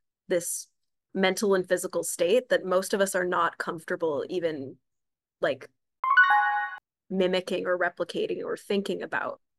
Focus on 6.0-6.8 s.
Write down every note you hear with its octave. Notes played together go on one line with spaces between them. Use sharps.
C6
C#6
F#6
A#6
G#5